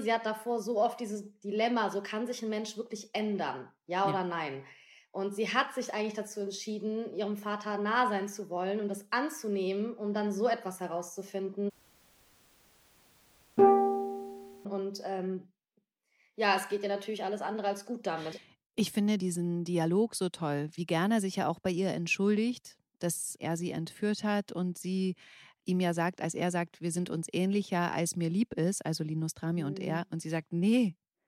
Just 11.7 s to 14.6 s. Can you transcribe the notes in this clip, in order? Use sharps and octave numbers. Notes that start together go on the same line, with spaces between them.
A#3 G4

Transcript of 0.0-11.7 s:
Sie hat davor so oft dieses Dilemma, so kann sich ein Mensch wirklich ändern, ja, ja. oder nein. Und sie hat sich eigentlich dazu entschieden, ihrem Vater nah sein zu wollen und das anzunehmen, um dann so etwas herauszufinden.